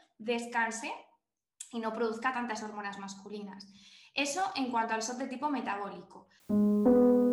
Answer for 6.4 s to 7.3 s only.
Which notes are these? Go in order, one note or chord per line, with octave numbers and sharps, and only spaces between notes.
G#3
B3